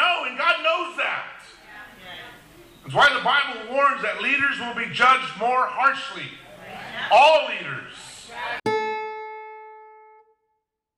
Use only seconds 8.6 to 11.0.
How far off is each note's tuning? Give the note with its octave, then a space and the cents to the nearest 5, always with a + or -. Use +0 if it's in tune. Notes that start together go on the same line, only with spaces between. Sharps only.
A4 -25